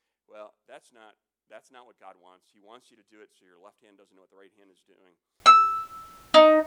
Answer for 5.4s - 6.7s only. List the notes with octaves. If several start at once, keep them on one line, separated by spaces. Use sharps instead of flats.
E6
D#4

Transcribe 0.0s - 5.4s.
Well, that's not that's not what God wants. He wants you to do it so your left hand doesn't know what the right hand is doing.